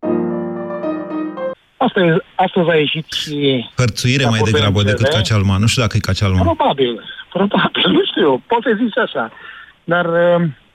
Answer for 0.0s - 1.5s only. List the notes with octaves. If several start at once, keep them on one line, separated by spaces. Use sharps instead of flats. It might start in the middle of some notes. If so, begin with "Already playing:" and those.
G2 F3 A#3 D#4 D#5
D5
D5
D5
D#4 D#5
D5
D#4 D#5
C5